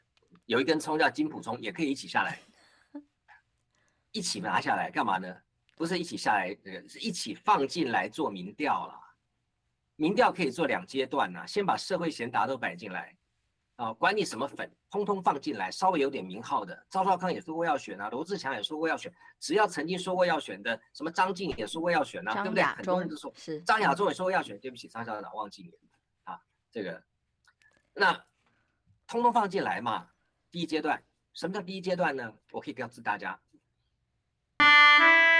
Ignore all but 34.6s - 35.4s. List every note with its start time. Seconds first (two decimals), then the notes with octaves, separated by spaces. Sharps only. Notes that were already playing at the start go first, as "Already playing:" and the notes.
Already playing: D4
35.00 E4